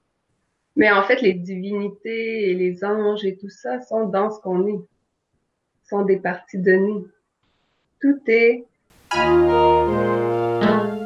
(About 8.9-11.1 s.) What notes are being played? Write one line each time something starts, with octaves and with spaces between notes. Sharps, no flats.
D#2 F4 D#5 G#5 B5 F6
A#4
A#2 G#3 C5 C6
F5
G#3 A3